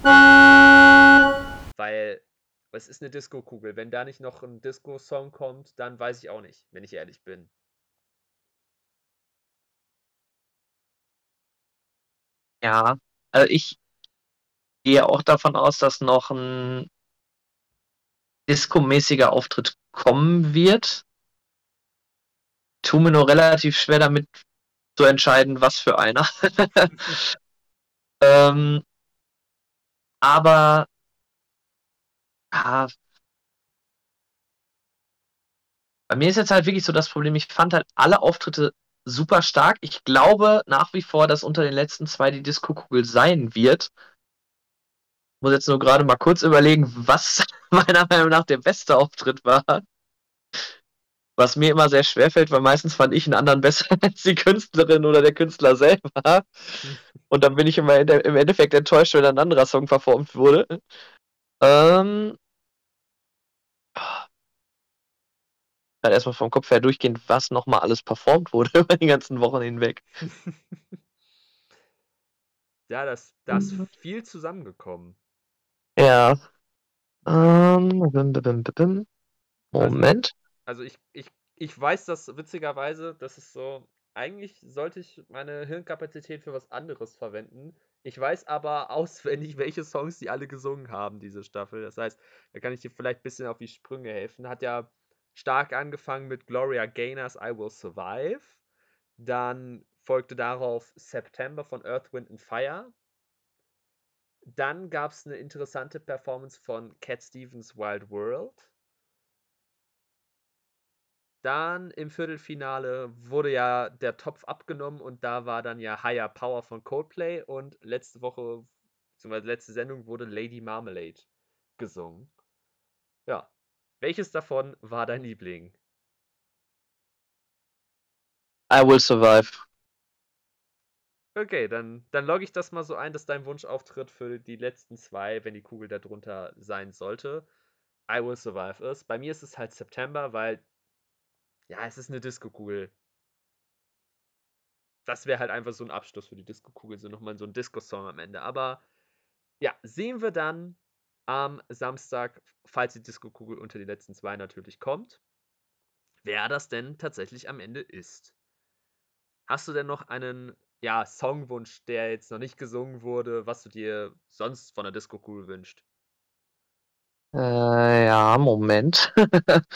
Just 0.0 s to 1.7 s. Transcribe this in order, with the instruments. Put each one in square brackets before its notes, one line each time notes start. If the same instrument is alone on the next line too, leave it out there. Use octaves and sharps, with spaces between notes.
[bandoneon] C#4 F#6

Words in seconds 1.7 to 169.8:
Weil es ist eine Disco-Kugel. Wenn da nicht noch ein Disco-Song kommt, dann weiß ich auch nicht, wenn ich ehrlich bin. Ja, also ich gehe auch davon aus, dass noch ein Disco-mäßiger Auftritt kommen wird. Tu mir nur relativ schwer damit zu entscheiden, was für einer. ähm, aber ja, bei mir ist jetzt halt wirklich so das Problem, ich fand halt alle Auftritte super stark. Ich glaube nach wie vor, dass unter den letzten zwei die Disco-Kugel sein wird muss jetzt nur gerade mal kurz überlegen, was meiner Meinung nach der beste Auftritt war. Was mir immer sehr schwer fällt, weil meistens fand ich einen anderen besser als die Künstlerin oder der Künstler selber. Und dann bin ich immer im Endeffekt enttäuscht, wenn ein anderer Song performt wurde. Ähm. Halt erstmal vom Kopf her durchgehen, was nochmal alles performt wurde über die ganzen Wochen hinweg. ja, das, da ist mhm. viel zusammengekommen. Ja. Ähm, bim, bim, bim, Moment. Also, also ich, ich, ich weiß das witzigerweise, das ist so, eigentlich sollte ich meine Hirnkapazität für was anderes verwenden. Ich weiß aber auswendig, welche Songs die alle gesungen haben, diese Staffel. Das heißt, da kann ich dir vielleicht ein bisschen auf die Sprünge helfen. Hat ja stark angefangen mit Gloria Gaynors I Will Survive. Dann folgte darauf September von Earth, Wind and Fire. Dann gab es eine interessante Performance von Cat Stevens Wild World. Dann im Viertelfinale wurde ja der Topf abgenommen und da war dann ja Higher Power von Coldplay und letzte Woche, beziehungsweise letzte Sendung wurde Lady Marmalade gesungen. Ja. Welches davon war dein Liebling? I will survive. Okay, dann, dann logge ich das mal so ein, dass dein Wunschauftritt für die letzten zwei, wenn die Kugel darunter sein sollte, I will survive ist. Bei mir ist es halt September, weil ja, es ist eine Disco-Kugel. Das wäre halt einfach so ein Abschluss für die Disco-Kugel, so nochmal so ein Disco-Song am Ende. Aber ja, sehen wir dann am Samstag, falls die Disco-Kugel unter die letzten zwei natürlich kommt, wer das denn tatsächlich am Ende ist. Hast du denn noch einen ja, Songwunsch, der jetzt noch nicht gesungen wurde, was du dir sonst von der Disco-Kugel wünscht? Äh, ja, Moment.